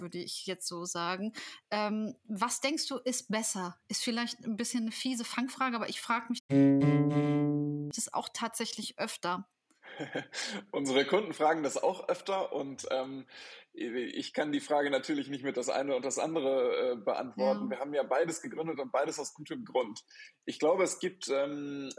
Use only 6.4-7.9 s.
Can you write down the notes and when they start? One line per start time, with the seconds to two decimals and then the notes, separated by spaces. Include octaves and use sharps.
6.50 C#3
6.81 D3
7.11 D3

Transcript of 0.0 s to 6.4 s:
würde ich jetzt so sagen. Ähm, was denkst du, ist besser? Ist vielleicht ein bisschen eine fiese Fangfrage, aber ich frage mich